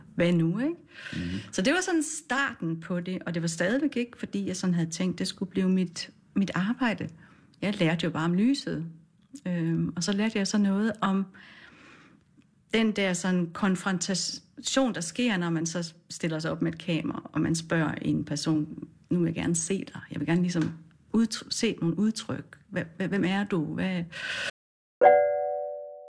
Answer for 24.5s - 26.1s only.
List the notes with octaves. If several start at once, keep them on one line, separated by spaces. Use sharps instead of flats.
B4 D5 F#5